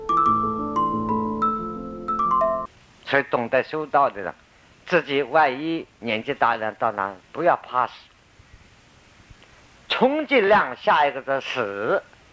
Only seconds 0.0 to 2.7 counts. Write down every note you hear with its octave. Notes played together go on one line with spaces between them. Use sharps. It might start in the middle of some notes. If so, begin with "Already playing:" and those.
Already playing: A4
E3 D6
E6
A2 D6
A3
D4
E3 C6
A2
A3 B5
D4
A3 E6
F3
C4
F4
A3 E6
D6
F3
C6
C4 E5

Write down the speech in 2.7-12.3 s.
所以懂得修道的人。自己万一年纪大了到哪，不要怕死，充其量下一个是死，